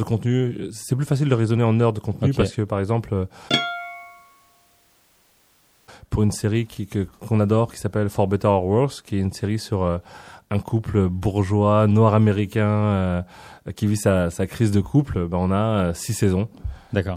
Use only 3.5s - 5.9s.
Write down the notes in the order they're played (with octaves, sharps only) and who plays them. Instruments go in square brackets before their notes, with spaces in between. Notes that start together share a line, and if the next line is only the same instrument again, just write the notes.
[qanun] F5 C#6